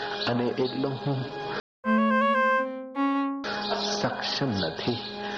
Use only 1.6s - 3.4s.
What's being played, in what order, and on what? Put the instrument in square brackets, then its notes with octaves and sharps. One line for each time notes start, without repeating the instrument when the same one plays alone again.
[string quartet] A3 [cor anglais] C5
[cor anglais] C#5
C5
[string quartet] A#3 [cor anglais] C#5
[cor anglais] C5
[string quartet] C4
C#4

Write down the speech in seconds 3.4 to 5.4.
સક્ષમ નથી.